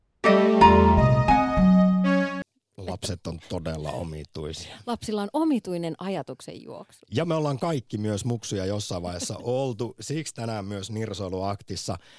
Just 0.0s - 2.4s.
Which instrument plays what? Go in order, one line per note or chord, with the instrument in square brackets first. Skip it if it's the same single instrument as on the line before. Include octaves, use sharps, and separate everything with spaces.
[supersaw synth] G3 A3 [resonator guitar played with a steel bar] G4 A4 D#5
[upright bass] E2 [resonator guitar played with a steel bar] F4 A#5
[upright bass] A#1 C3 [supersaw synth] D#5
[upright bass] C4 [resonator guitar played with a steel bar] F#5 G#5
[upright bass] F#3
[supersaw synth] C#4 C#5